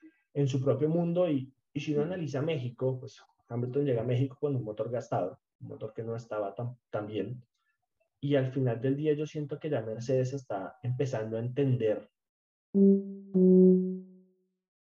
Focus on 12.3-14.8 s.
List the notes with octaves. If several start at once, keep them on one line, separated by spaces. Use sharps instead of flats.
G3
F#3